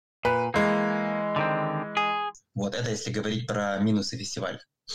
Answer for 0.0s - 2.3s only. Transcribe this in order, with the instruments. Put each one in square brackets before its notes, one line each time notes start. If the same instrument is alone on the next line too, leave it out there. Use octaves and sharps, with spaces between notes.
[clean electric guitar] A#2 [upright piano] B4
[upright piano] E3 G#3 [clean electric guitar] A#3
[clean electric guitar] D3 D#3 C4
G#4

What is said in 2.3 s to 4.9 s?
Вот это если говорить про минусы фестиваля.